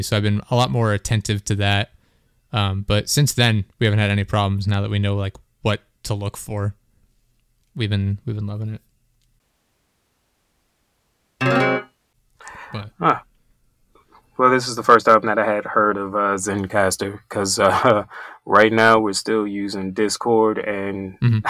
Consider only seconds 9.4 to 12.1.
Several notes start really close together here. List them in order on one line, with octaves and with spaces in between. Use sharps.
C3 F#3 A#3 C4 G#3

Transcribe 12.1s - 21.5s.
But Well, this is the first time that I had heard of uh, Zencastr because uh, right now we're still using Discord and Mhm.